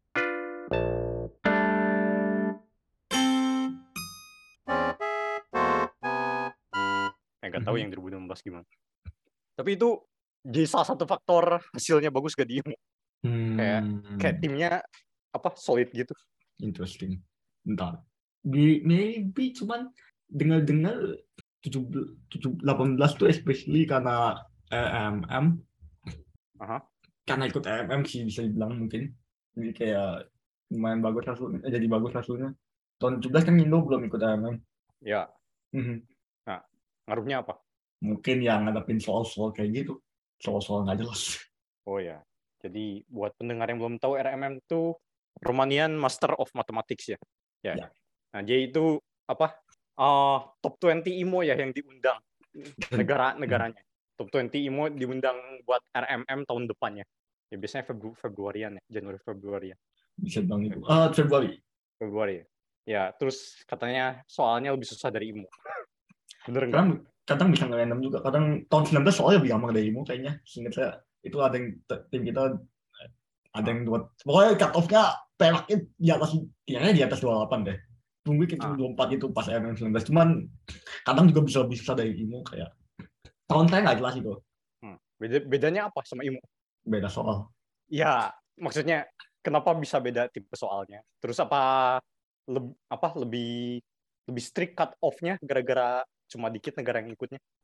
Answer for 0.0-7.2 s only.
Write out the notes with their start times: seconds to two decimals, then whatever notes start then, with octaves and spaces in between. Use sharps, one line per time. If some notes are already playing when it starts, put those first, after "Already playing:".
0.16 D4 F4 B4
0.71 A#1 A5
1.45 G3 A3 D4
3.11 C4 A4 C5
3.96 D#6
4.68 E2 C4 C#4 D5
5.01 G#4 E5
5.54 E2 G#3 A#3 F#4 A4 C5
6.03 C3 B3 G#5
6.74 G2 B5 F6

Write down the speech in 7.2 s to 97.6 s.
Ya, gak tahu yang 2016 gimana. Tapi itu jadi salah satu faktor hasilnya bagus gak di Hmm, Kayak timnya apa solid gitu. interesting. Bentar. Di maybe cuman dengar-dengar 17 17 18 tuh especially karena EMM. Aha. Karena ikut EMM sih bisa dibilang mungkin. Jadi kayak lumayan bagus hasilnya, eh, jadi bagus hasilnya. Tahun 17 kan Indo belum ikut EMM. Ya, Mhm. ngaruhnya apa? Mungkin yang ngadepin soal-soal kayak gitu. Soal-soal nggak jelas. Oh ya. Jadi buat pendengar yang belum tahu RMM itu Romanian Master of Mathematics ya. Ya. Ya. Nah, jadi itu apa? eh, top 20 IMO ya yang diundang negara-negaranya. Top 20 IMO diundang buat RMM tahun depannya. Ya biasanya Febru Februarian ya, Januari Februari ya. Bisa bilang itu. Ah, Februari. Februari ya. Ya, terus katanya soalnya lebih susah dari IMO. Bener nggak? Kadang, kadang bisa ngerandom juga. Kadang tahun 19 soalnya lebih gampang dari IMO kayaknya. Seingat saya. Itu ada yang tim kita ada yang buat pokoknya cut off-nya peraknya di atas kayaknya di atas 28 deh. Tunggu kita Ah. 24 itu pas MM 19. Cuman kadang juga bisa lebih susah dari IMO kayak tahun saya nggak jelas itu. Beda bedanya apa sama IMO? Beda soal. Ya, maksudnya kenapa bisa beda tipe soalnya? Terus apa leb- apa lebih lebih strict cut off-nya gara-gara cuma dikit negara yang ikutnya?